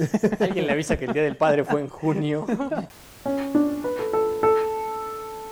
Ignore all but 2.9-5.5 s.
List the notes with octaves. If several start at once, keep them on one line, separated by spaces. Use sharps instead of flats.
C#4
D4
B4
A4
A4
A4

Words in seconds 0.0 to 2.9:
Alguien le avisa que el Día del Padre fue en junio.